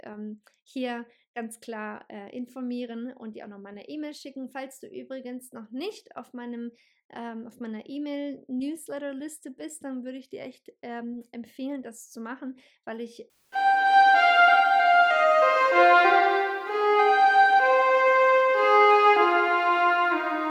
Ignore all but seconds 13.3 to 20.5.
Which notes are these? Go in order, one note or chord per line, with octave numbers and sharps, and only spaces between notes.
G5
G5
F5
G5
F5
D#5
C5
F4
G4
G#4
G5
C5
G#4
F4
D#4